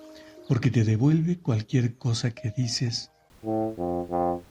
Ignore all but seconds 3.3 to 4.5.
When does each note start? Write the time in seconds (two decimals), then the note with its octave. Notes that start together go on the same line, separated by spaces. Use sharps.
3.45 A2
3.77 F2
4.10 F2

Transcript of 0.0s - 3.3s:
porque te devuelve cualquier cosa que dices